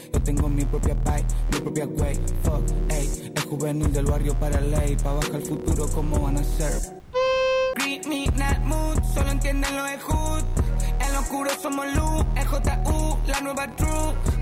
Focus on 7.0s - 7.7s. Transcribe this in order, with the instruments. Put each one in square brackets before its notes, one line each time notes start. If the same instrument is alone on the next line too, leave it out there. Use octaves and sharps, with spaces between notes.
[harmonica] C5